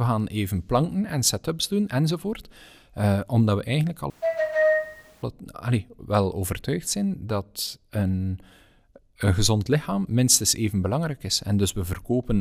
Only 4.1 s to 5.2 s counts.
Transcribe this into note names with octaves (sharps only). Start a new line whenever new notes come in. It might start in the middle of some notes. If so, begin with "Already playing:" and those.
E5
D#5
D#5